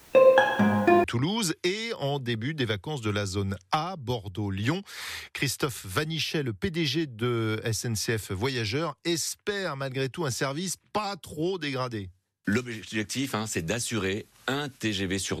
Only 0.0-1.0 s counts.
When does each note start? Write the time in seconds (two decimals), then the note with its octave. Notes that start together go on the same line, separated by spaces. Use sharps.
0.15 C5
0.38 G#5
0.59 G#2
0.87 F4